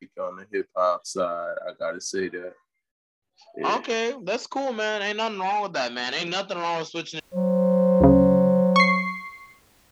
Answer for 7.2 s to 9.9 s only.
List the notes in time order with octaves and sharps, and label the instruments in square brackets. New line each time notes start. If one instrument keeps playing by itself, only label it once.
[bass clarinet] F#3 [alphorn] C5
[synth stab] D2 C#3
C#6 C7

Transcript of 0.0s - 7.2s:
on the hip hop side. I gotta say that. Yeah. Okay, that's cool, man. Ain't nothing wrong with that, man. Ain't nothing wrong with switching